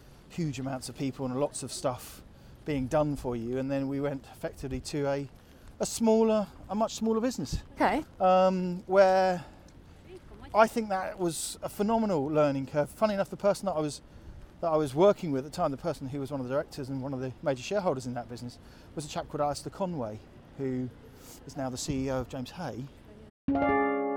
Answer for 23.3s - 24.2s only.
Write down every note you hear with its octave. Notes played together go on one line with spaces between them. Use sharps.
C#4
F5
D5
G#4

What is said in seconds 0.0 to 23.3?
huge amounts of people and lots of stuff being done for you, and then we went effectively to a a smaller, a much smaller business Okay. um, where I think that was a phenomenal learning curve. Funny enough, the person that I was that I was working with at the time, the person who was one of the directors and one of the major shareholders in that business, was a chap called Alistair Conway, who is now the CEO of James Hay.